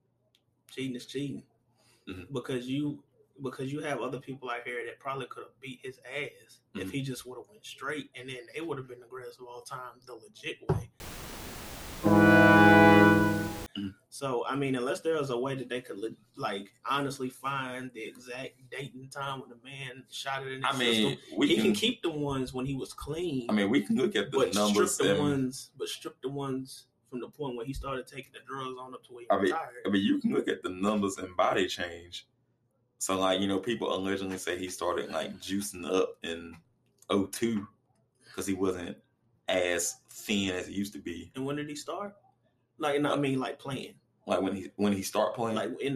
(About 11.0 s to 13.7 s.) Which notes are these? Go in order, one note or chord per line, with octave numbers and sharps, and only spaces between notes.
G#2 E3 E4 B4